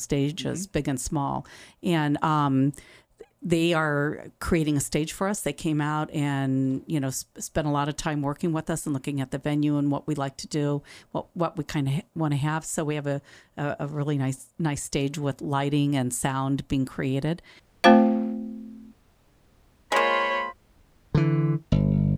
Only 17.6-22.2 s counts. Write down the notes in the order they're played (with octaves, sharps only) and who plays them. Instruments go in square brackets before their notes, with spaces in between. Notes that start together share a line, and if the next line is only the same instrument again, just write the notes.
[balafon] A3 C4 F4 C5 F5
[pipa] G#3 A#3 [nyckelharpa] F4 C5 [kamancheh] C#5 [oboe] B5
[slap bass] D3 E3
G1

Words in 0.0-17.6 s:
stages, big and small, and um, they are creating a stage for us. They came out and you know sp- spent a lot of time working with us and looking at the venue and what we like to do, what what we kind of ha- want to have. So we have a, a a really nice nice stage with lighting and sound being created,